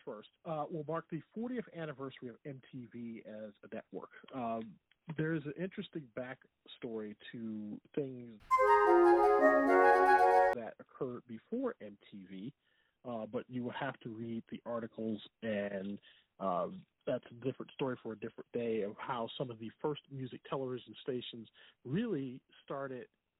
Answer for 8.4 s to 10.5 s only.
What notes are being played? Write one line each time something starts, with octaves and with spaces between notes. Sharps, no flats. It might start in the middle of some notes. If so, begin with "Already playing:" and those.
C6
G#4 C5
A#5
F4 F#5
G#5
G#4 C#5
F#5
C#4 D#5
F#4 A#4 C#5 F5
G#5
F#4 F#5
G#5
A#4 C#5 F#5
F#5